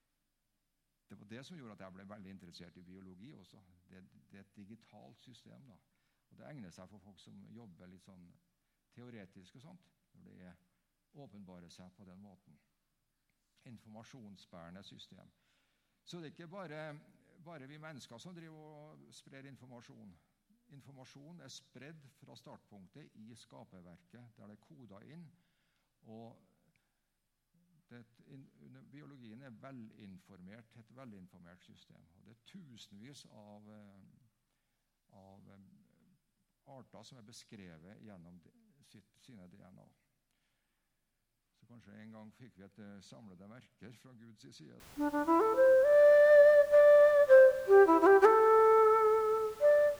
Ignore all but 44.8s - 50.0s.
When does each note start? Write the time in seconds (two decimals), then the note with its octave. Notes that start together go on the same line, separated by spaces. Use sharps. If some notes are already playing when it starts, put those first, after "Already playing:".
44.97 D4
45.12 D4
45.26 E4
45.40 A4
45.56 C5
45.84 D5
46.71 D5
47.28 C5
47.68 G4
47.87 E4
48.01 E4
48.06 G4
48.21 G4
48.25 A4
49.61 D5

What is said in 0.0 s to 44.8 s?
Det var det som gjorde at jeg ble veldig interessert i biologi også. Det, det er et digitalt system. da. Og Det egner seg for folk som jobber litt sånn teoretisk og sånt, når det er åpenbarer seg på den måten. Informasjonsbærende system. Så det er ikke bare, bare vi mennesker som driver og sprer informasjon. Informasjon er spredd fra startpunktet i skaperverket, der det er koda inn. og det, biologien er velinformert, et velinformert system. Og det er tusenvis av, eh, av eh, arter som er beskrevet gjennom sitt, sine DNA. Så kanskje en gang fikk vi et eh, samlede verker fra Guds side.